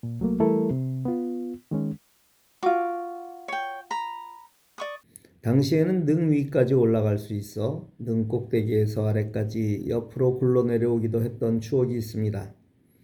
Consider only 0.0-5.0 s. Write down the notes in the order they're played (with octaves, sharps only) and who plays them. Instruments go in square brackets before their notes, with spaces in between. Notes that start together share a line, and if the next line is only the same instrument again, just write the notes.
[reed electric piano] A#2
C2 F#3 A3 A#3
E3 G3 A3 E4 A4 A#4
C3
B3 F4
D#3 G#3 C#4
[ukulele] F4 F#4 [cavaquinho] D6
[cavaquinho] C#5 G5
A#5 B5
D5 C#6 D#6